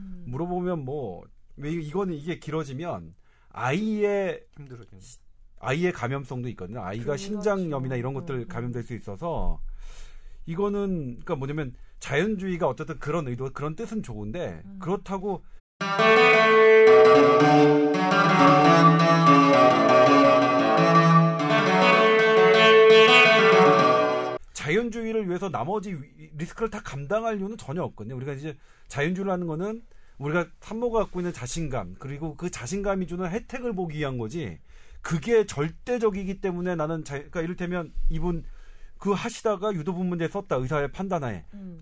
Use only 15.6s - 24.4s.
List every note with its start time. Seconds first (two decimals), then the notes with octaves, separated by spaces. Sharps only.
15.81 G3
15.99 A3
16.16 B3
16.33 A3
16.87 B2
17.05 B2
17.15 C#3
17.23 B2
17.40 D3
17.94 F#3
18.11 G3
18.24 E3
18.29 F#3
18.39 C#3
18.47 D3
18.64 E3
18.99 E3
19.26 C#3
19.53 B2
19.70 A2
19.89 B2
20.06 C#3
20.24 B2
20.42 B2
20.59 A2
20.77 E3
20.95 E3
21.39 D3
21.50 A3
21.58 G3
21.66 F#3
21.82 B3
21.92 A3
22.19 A3
22.37 F#3
22.54 A3
22.90 A3
23.08 B3
23.25 A3
23.38 G3
23.52 F#3
23.65 D3
23.73 A2
23.79 B2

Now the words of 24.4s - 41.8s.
자연주의를 위해서 나머지 위- 리스크를 다 감당할 이유는 전혀 없거든요. 우리가 이제 자연주의라는 거는 우리가 산모가 갖고 있는 자신감 그리고 그 자신감이 주는 혜택을 보기 위한 거지 그게 절대적이기 때문에 나는 자, 그러니까 이를테면 이분 그 하시다가 유도분 문제 썼다 의사의 판단하에 음.